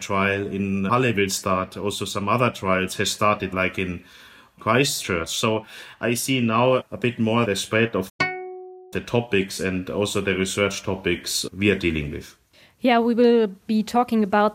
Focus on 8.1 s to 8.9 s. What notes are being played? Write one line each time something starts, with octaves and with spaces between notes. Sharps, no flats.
F#4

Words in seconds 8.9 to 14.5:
the topics and also the research topics we are dealing with. Yeah, we will be talking about